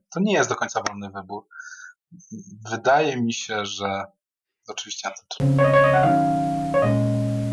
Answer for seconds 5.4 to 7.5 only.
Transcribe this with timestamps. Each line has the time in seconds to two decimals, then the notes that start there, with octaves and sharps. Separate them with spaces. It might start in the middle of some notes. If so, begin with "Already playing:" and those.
Already playing: C#3 F3 C4
5.59 C#5
5.64 D#5
5.73 C#5
5.84 D#5
5.94 F#5
6.03 D#3 F#3 C#4 F5
6.74 C#5
6.82 A#2 G#3 C#4 D#5